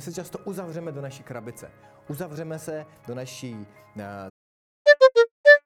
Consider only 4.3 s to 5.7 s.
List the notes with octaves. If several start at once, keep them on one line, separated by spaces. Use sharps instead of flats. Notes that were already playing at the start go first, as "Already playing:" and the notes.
D5
C5
A#4
D5